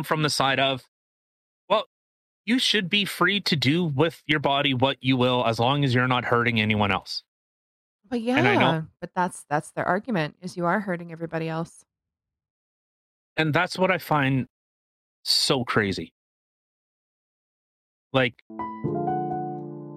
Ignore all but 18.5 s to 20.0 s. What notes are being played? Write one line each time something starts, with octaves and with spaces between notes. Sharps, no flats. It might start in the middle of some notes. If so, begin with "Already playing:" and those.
Already playing: A2
B5
D3 F3 G#3
F5
F#5
F#5